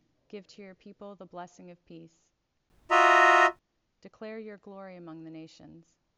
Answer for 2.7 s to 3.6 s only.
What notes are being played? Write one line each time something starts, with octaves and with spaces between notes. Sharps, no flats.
F4 F#4 D#5 E5 A#5